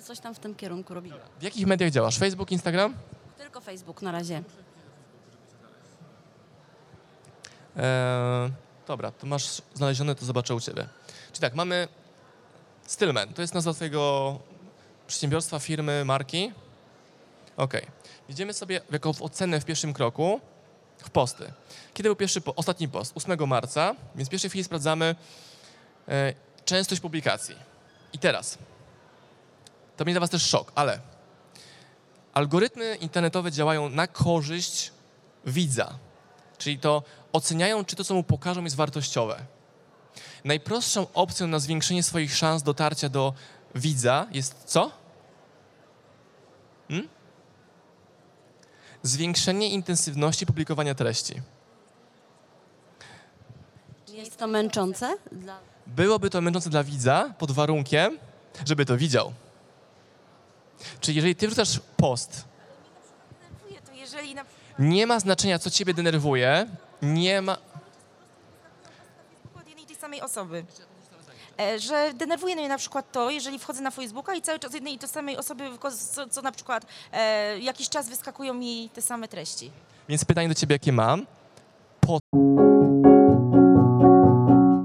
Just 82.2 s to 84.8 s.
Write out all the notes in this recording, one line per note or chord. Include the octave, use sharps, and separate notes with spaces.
C#3
G#3 C#4 F#4 C#5
C#3
G#3 C#4 F#4 C#5
B2
F#3 C#4 F#4
B2
F#3 C#4 F#4
B2
F#3 C#4 F#4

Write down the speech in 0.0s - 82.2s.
coś tam w tym kierunku robimy. W jakich mediach działasz? Facebook, Instagram? Tylko Facebook na razie. Eee, dobra, to masz znalezione, to zobaczę u ciebie. Czyli tak, mamy Stillman, to jest nazwa twojego przedsiębiorstwa, firmy, marki. Okej. Idziemy sobie jako w ocenę w pierwszym kroku w posty. Kiedy był pierwszy, ostatni post? 8 marca, więc w pierwszej chwili sprawdzamy e, częstość publikacji. I teraz, to będzie dla was też szok, ale algorytmy internetowe działają na korzyść widza. Czyli to oceniają, czy to, co mu pokażą, jest wartościowe. Najprostszą opcją na zwiększenie swoich szans dotarcia do widza jest co? Hmm? Zwiększenie intensywności publikowania treści. Jest to męczące? Dla... Byłoby to męczące dla widza pod warunkiem, żeby to widział. Czyli jeżeli ty wrzucasz post, Denerwuje to, jeżeli na nie ma znaczenia, co ciebie denerwuje, nie ma... jednej i tej samej osoby. E, Że denerwuje mnie na przykład to, jeżeli wchodzę na Facebooka i cały czas jednej i tej samej osoby, co, co na przykład e, jakiś czas wyskakują mi te same treści. Więc pytanie do ciebie, jakie mam? Po